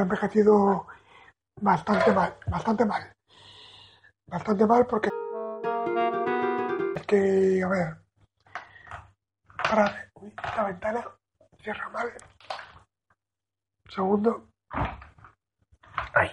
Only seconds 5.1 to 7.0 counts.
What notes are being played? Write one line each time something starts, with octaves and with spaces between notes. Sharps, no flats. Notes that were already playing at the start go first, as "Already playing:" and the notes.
Already playing: G#4 A#4
A3
A#3 G#4 A#4
F4
A#3 F#4
A#3 G4
B3 F#4 G#4
F4 G4
F#4 G#4
F4 G4
F4 G4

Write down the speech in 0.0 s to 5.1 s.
envejecido bastante mal, bastante mal. Bastante mal porque